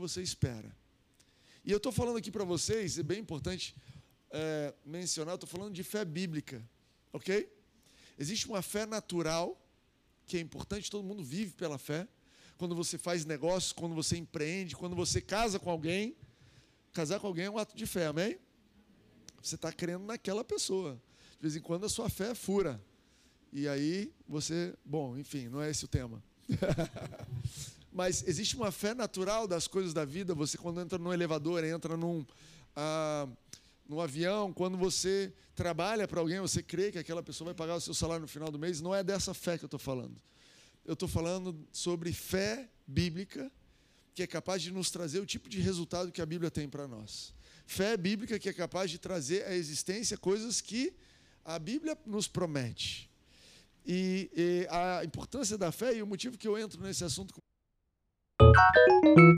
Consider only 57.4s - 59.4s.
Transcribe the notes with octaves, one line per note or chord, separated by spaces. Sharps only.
E2 A#2 A4 C#5 D#6
F#5 A#5 C#6 E6 F#6 G6
B4 D#5 G6 A6
F#4 G#5
D#4 D5
E3 F4 E6 C#7